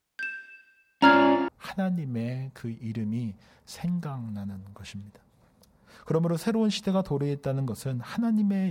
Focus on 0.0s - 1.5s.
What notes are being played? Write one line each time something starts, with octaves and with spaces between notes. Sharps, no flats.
G6 E7
C#4 F4 D5 A#5 F6 G#6